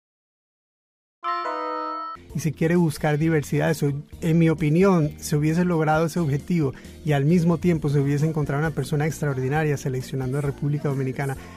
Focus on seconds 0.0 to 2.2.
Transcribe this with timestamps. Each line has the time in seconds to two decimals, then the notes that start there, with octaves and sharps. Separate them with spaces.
1.24 F4 D6 E6 A#6
1.45 D#4 B4 E5 F5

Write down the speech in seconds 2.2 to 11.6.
y se quiere buscar diversidad. Eso, en mi opinión, se hubiese logrado ese objetivo y al mismo tiempo se hubiese encontrado una persona extraordinaria seleccionando a República Dominicana.